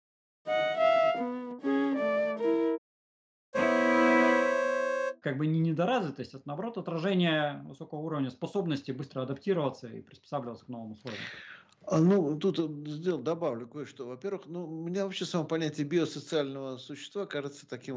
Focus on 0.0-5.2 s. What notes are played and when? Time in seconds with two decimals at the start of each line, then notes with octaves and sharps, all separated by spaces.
0.47 D#5 F#5
0.78 E5 F5
1.18 B3
1.62 C#4 G#4
1.96 A3 D5
2.39 E4 A#4
3.54 B3 E4 C5 C#5